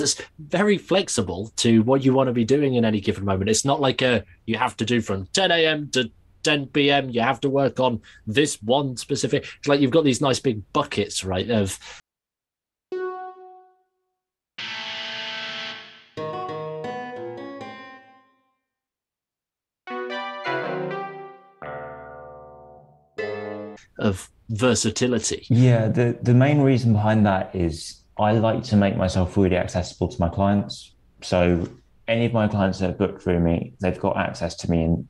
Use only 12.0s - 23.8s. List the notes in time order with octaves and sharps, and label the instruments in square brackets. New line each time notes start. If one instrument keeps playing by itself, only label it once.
[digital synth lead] F#4
[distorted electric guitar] A#2 A3
[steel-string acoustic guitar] D#3
F#4
D#3
B3
A#2
C#4
C4
[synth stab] B3 F#4
D5 G5 B5 D6
C#3 E4 F#4 B4 F5 C7
D#3 F#3 C4
G4
[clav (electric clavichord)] D2 C3
[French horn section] G#2 [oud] G#4 A4 C5 [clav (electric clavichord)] E5